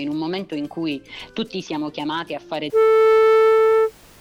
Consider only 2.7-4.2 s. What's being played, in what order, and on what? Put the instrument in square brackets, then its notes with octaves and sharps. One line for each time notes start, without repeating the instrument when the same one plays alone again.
[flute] A4